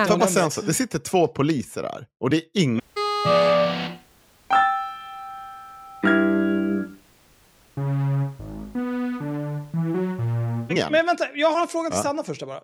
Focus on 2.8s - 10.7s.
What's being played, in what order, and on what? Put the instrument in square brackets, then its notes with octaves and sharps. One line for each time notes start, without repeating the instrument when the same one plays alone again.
[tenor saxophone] G#4
[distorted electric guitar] F3 B3 [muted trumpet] D5
[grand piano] G5 E6 A6
[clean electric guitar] G2 [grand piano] E4 F6 G#6
[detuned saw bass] C#3
G#1
B3
D3
E3
F#3
A#2